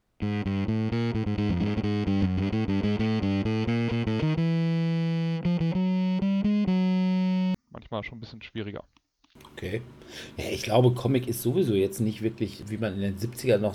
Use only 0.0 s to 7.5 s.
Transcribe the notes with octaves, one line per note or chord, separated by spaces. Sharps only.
G#2
G2
A2
A#2
A2
G#2
G#2
F2
G#2
A2
G#2
G2
F#2
G2
A2
G2
G#2
A2
G2
A2
A#2
A#2
A2
D#3
E3
F3
E3
F#3
G3
G#3
F#3